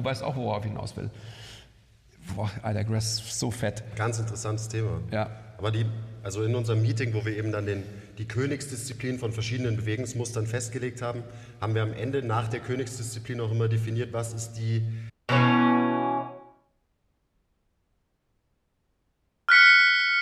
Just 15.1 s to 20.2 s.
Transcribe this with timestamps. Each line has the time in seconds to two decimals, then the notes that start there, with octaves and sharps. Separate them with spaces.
15.29 B2 E3 A#3 C#4
19.49 F6 F#6 B6 C#7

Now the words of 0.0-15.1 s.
weißt auch, worauf ich hinaus will. Boah, Alter, Grass, so fett. Ganz interessantes Thema. Ja. Aber die, also in unserem Meeting, wo wir eben dann den, die Königsdisziplin von verschiedenen Bewegungsmustern festgelegt haben, haben wir am Ende nach der Königsdisziplin auch immer definiert, was ist die